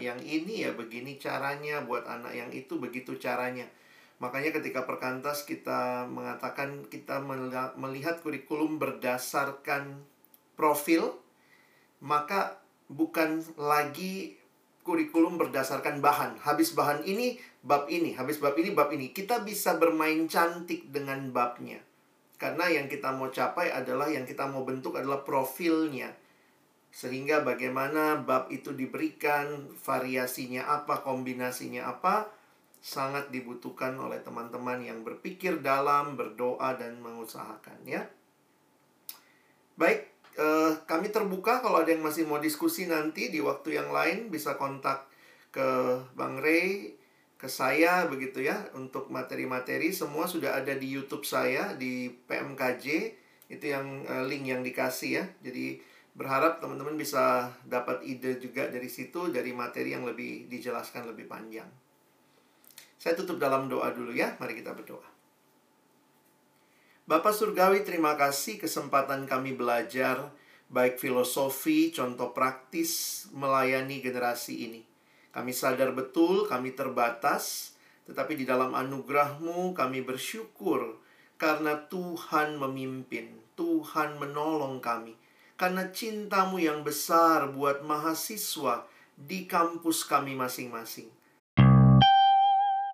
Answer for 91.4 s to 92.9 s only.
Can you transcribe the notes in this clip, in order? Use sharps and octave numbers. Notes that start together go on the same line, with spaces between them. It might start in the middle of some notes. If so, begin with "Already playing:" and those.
C2
G5